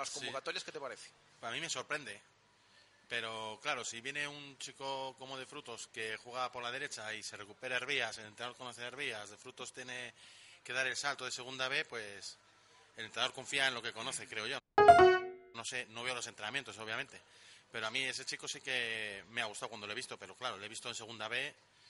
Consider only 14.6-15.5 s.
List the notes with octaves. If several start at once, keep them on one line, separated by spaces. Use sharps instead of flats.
G#4
F5
F#4